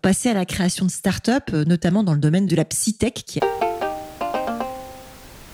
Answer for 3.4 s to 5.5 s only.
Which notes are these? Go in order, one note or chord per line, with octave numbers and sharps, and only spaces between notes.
G4 A#4
F4 A4
D#4 G4
D4 F4
C4 D#4
A#3 D4
C4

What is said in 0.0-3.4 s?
passer à la création de start-up, euh, notamment dans le domaine de la psytech qui